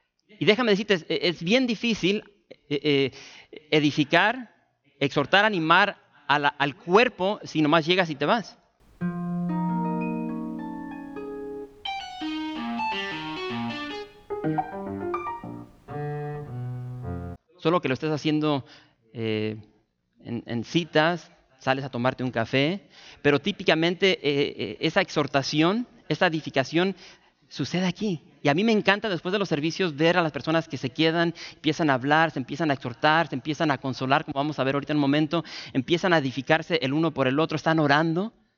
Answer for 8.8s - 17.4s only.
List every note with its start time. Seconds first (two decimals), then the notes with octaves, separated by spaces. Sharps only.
9.01 F3
9.49 D#4
9.69 A#3
9.84 D#5
10.01 D#7
10.29 C#4
10.59 A5
10.91 G#5
11.16 G#4
11.86 G5
12.01 F#5
12.21 D#4
12.56 A#2
12.79 A5
12.92 G3
13.12 D#3
13.36 F#4
13.50 A#2
13.70 D4
13.91 G#4
14.30 G#4
14.44 D#3
14.58 G5
14.72 G3
14.86 G2
15.01 F4
15.14 D6
15.27 A#5
15.43 A#1
15.88 D3
16.45 B2
17.03 F2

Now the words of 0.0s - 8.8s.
Y déjame decirte, es, bien difícil eh, eh, edificar, exhortar, animar al cuerpo si nomás llegas y te vas.